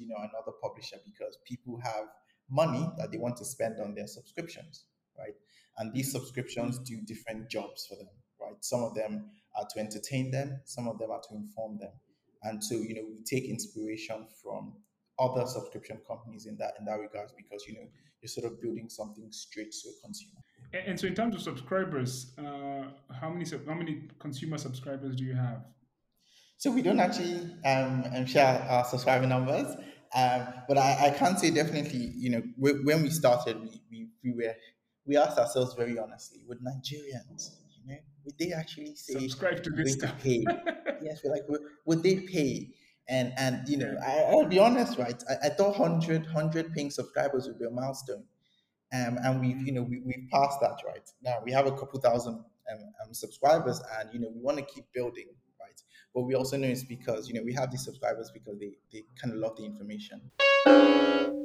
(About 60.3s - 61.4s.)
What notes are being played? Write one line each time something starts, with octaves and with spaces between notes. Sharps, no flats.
C#5
E2 C#4 D4 C5 C#5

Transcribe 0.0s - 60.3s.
you know another publisher because people have money that they want to spend on their subscriptions, right? And these subscriptions do different jobs for them, right? Some of them are to entertain them, some of them are to inform them. And so, you know, we take inspiration from other subscription companies in that in that regards because you know you're sort of building something straight to a consumer. And, so, in terms of subscribers, uh, how many how many consumer subscribers do you have? So we don't actually um, um, share our subscriber numbers, um, but I, I can say definitely, you know, wh- when we started, we, we, we were we asked ourselves very honestly, would Nigerians, you know, would they actually say Subscribe to this to stuff. pay? yes, we're like, would, would they pay? And and you know, I, I'll be honest, right? I, I thought 100, 100 paying subscribers would be a milestone. Um, and we've you know we, we've passed that right? Now we have a couple thousand um, um, subscribers and you know we want to keep building right? But we also know it's because you know we have these subscribers because they, they kind of love the information.